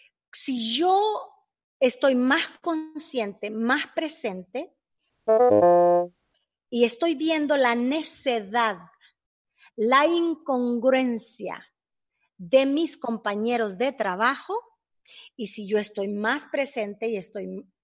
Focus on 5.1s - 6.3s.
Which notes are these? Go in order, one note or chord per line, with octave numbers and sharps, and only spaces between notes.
A3
B3
G#2
F3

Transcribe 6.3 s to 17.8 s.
y estoy viendo la necedad, la incongruencia de mis compañeros de trabajo, y si yo estoy más presente y estoy